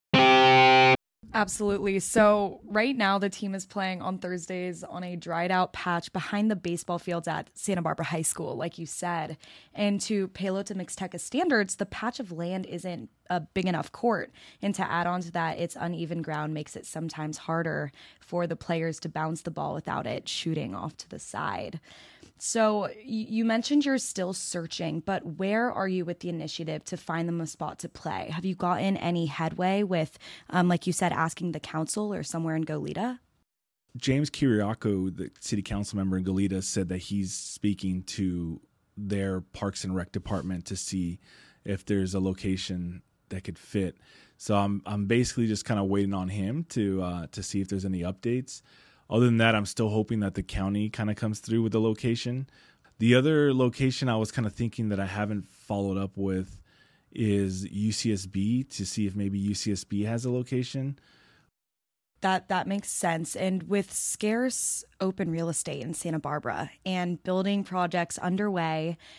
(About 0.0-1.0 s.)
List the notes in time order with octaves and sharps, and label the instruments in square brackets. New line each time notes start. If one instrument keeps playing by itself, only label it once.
[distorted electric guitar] C4 G4